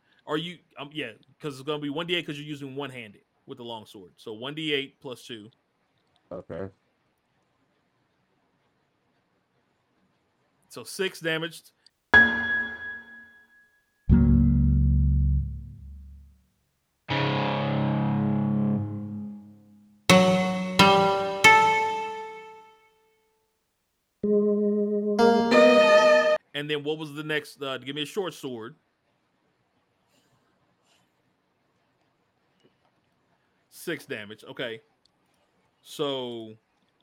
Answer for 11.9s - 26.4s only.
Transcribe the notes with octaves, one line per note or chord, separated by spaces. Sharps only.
G#6
C#2 G#2 F#3 A#3
G#2 C#3
F#3
G3
A4
G#3
A#3
B3 D#5
A5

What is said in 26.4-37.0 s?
And then what was the next? Uh, give me a short sword. Six damage. Okay. So